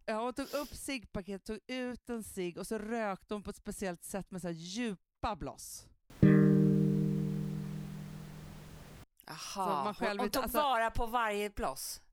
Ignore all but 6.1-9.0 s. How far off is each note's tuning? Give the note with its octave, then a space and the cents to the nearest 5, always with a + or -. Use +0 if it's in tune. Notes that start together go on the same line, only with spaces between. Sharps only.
D#3 -30 G3 +0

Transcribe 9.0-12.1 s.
Jaha, hon, hon tog alltså- vara på varje bloss.